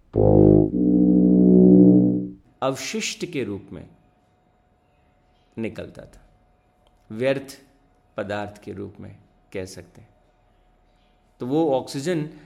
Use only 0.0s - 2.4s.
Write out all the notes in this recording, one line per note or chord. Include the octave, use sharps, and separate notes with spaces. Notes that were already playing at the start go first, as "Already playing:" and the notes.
G#1
B1 F#3 D4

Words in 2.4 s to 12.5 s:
अवशिष्ट के रूप में निकलता था। व्यर्थ पदार्थ के रूप में कह सकते हैं। तो वो ऑक्सीजन